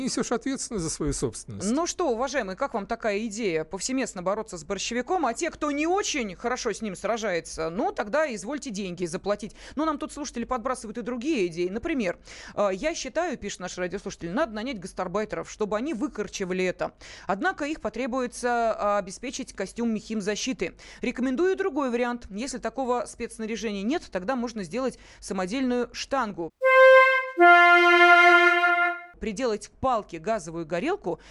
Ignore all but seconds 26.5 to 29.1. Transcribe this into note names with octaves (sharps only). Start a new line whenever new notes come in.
C5
F4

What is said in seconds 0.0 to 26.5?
несешь ответственность за свою собственность. Ну что, уважаемые, как вам такая идея повсеместно бороться с борщевиком, а те, кто не очень хорошо с ним сражается, ну, тогда извольте деньги заплатить. Но нам тут слушатели подбрасывают и другие идеи. Например, э, я считаю, пишет наш радиослушатель, надо нанять гастарбайтеров, чтобы они выкорчевали это. Однако их потребуется а, обеспечить костюм химзащиты. Рекомендую другой вариант. Если такого спецснаряжения нет, тогда можно сделать самодельную штангу,